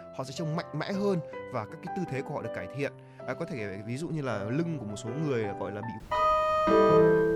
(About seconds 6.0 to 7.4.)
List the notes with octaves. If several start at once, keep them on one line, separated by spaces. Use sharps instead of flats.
D#5 B5 D#6
G3 E4 A4
E3 A4 C5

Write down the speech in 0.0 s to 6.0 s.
họ sẽ trông mạnh mẽ hơn và các cái tư thế của họ được cải thiện à, có thể ví dụ như là lưng của một số người gọi là bị